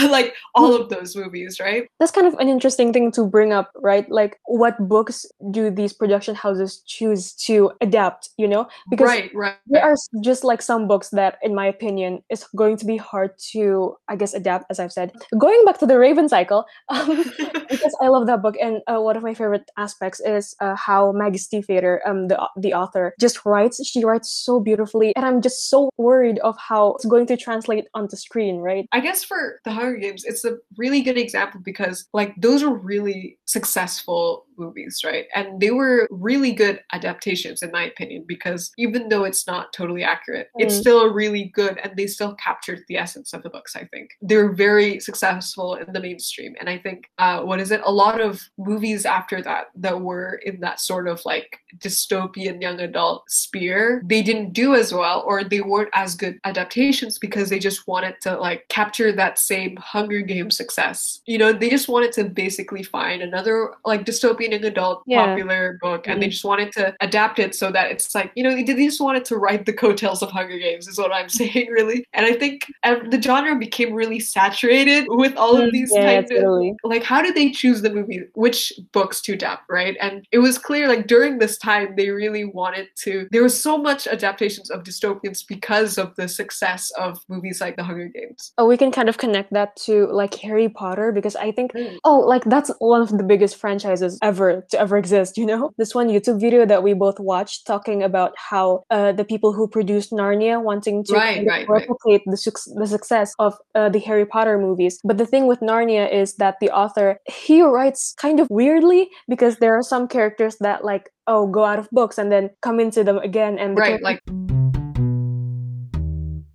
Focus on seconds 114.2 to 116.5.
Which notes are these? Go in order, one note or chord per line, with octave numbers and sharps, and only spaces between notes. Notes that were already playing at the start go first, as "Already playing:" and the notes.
F#3
C3
D3
B2
D#2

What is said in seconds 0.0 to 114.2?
like all of those movies right? That's kind of an interesting thing to bring up, right? Like, what books do these production houses choose to adapt, you know? Because right, right. there are just like some books that, in my opinion, is going to be hard to, I guess, adapt, as I've said. Going back to the Raven Cycle, um, because I love that book, and uh, one of my favorite aspects is uh, how Maggie Stiefvater, um, the, the author, just writes. She writes so beautifully, and I'm just so worried of how it's going to translate onto screen, right? I guess for the Hunger Games, it's a really good example because like those are really successful movies, right? And they were really good adaptations, in my opinion, because even though it's not totally accurate, mm. it's still really good and they still captured the essence of the books, I think. They're very successful in the mainstream. And I think, uh, what is it? A lot of movies after that that were in that sort of like dystopian young adult sphere, they didn't do as well or they weren't as good adaptations because they just wanted to like capture that same Hunger Games success. You know, they just wanted to basically find another like dystopian young adult yeah. popular book and mm-hmm. they just wanted to adapt it so that it's like you know they just wanted to write the coattails of hunger games is what i'm saying really and i think the genre became really saturated with all of mm, these yeah, kind totally. of like how did they choose the movie which books to adapt right and it was clear like during this time they really wanted to there was so much adaptations of dystopians because of the success of movies like the hunger games oh we can kind of connect that to like harry potter because i think mm. oh like that's one of the biggest franchises ever ever to ever exist you know this one youtube video that we both watched talking about how uh, the people who produced narnia wanting to right, right, replicate right. The, su- the success of uh, the harry potter movies but the thing with narnia is that the author he writes kind of weirdly because there are some characters that like oh go out of books and then come into them again and Right, like-